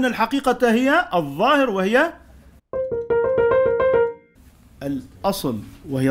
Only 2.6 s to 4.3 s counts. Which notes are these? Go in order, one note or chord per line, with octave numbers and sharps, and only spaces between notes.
C5
A#4
A#4
C5
A#4
C5
A#4
C5
A#4